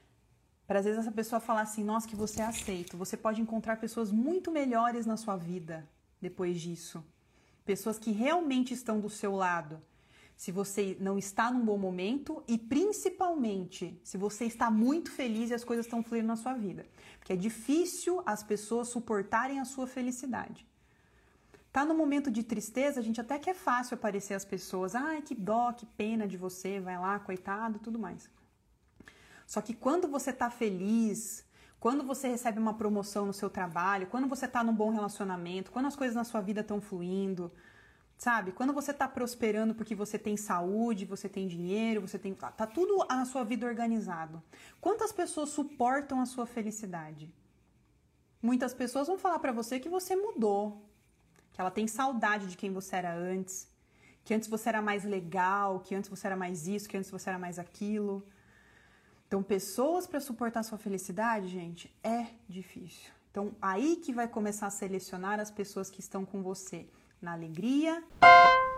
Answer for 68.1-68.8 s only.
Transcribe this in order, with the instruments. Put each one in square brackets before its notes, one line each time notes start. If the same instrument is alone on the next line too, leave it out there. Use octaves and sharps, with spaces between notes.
[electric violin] C5 [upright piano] F5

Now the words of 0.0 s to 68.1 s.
Para às vezes essa pessoa falar assim, nossa, que você é aceito. Você pode encontrar pessoas muito melhores na sua vida depois disso. Pessoas que realmente estão do seu lado se você não está num bom momento e principalmente se você está muito feliz e as coisas estão fluindo na sua vida. Porque é difícil as pessoas suportarem a sua felicidade. Tá no momento de tristeza, a gente até que é fácil aparecer as pessoas, ai, que dó, que pena de você, vai lá, coitado, tudo mais. Só que quando você tá feliz, quando você recebe uma promoção no seu trabalho, quando você tá num bom relacionamento, quando as coisas na sua vida estão fluindo, Sabe? Quando você tá prosperando porque você tem saúde, você tem dinheiro, você tem. Tá tudo na sua vida organizado. Quantas pessoas suportam a sua felicidade? Muitas pessoas vão falar para você que você mudou, que ela tem saudade de quem você era antes, que antes você era mais legal, que antes você era mais isso, que antes você era mais aquilo. Então, pessoas para suportar a sua felicidade, gente, é difícil. Então, aí que vai começar a selecionar as pessoas que estão com você na alegria,